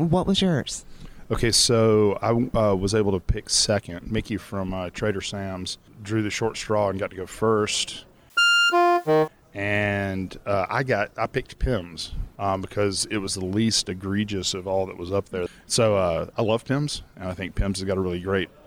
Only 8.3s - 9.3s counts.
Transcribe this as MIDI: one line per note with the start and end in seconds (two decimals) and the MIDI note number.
8.38 8.69 89
8.73 8.96 65
9.07 9.22 51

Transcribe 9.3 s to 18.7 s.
and uh, I got I picked Pimm's um, because it was the least egregious of all that was up there. So uh, I love Pimm's, and I think Pimm's has got a really great